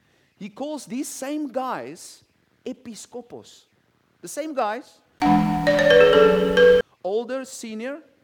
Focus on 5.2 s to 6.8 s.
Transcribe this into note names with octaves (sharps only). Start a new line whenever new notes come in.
E3 G#3 D4 F#5
D5
C#5
B4
G#4
F#3 C#4 A4
B4